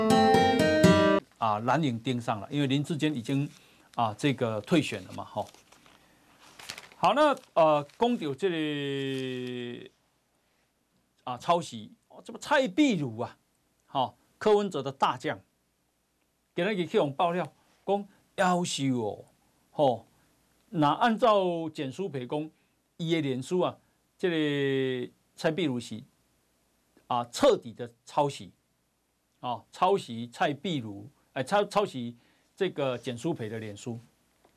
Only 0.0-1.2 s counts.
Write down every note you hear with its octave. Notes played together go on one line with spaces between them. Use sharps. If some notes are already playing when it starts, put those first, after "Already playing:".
Already playing: A3
C4
A#4
D#4
G3